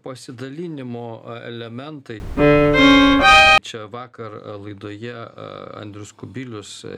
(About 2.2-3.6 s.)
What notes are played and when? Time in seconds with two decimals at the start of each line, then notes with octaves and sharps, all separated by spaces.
2.38 D3
2.75 C#4 C5
3.23 D#5 G5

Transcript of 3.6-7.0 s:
čia vakar laidoje Andrius Kubilius